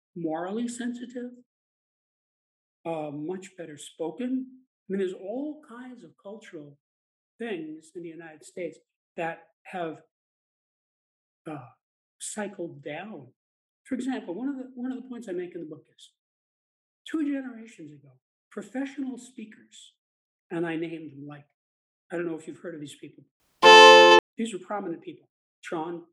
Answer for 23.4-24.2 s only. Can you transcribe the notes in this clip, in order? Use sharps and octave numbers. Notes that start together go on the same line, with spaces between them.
F3 C4 F4 A4 C5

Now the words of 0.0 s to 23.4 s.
morally sensitive, uh, much better spoken. I mean, there's all kinds of cultural things in the United States that have uh, cycled down. For example, one of the one of the points I make in the book is two generations ago, professional speakers, and I named them like I don't know if you've heard of these people.